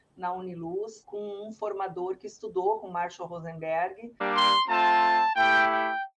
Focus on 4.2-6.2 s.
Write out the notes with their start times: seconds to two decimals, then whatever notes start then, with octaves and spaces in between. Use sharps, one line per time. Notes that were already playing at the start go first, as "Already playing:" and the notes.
Already playing: G3 A#3 D4 G4
4.34 C6
4.68 A3 C4 F4 A5
5.35 A3 E4 G4 G5
5.71 G5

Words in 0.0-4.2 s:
na Uniluz, com um formador que estudou com Marshall Rosenberg.